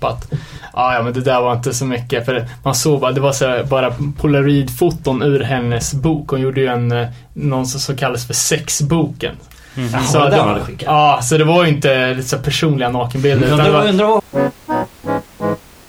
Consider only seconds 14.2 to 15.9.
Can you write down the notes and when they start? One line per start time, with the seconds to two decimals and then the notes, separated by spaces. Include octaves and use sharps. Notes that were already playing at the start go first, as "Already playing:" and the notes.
14.34 C#3 F#3 B3
14.69 A#2 F#3 B3 D#4
15.05 G#2 E3 G#3 C#4
15.41 G#2 E3 G#3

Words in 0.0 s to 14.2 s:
att Ja, ja, men det där var inte så mycket för man såg bara, det var så bara polaroidfoton ur hennes bok. Hon gjorde ju en, eh, någon som, som kallas för sexboken. Jaha, Så det det, hon hade skickat. ja, så det var ju inte lite så personliga nakenbilder. det Undrar, var, undrar vad